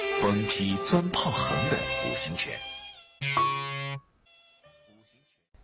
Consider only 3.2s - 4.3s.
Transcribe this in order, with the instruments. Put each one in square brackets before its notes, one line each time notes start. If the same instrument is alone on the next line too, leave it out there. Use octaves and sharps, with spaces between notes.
[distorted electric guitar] C#3
[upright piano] C#6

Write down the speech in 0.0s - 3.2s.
崩劈钻炮横的五行拳。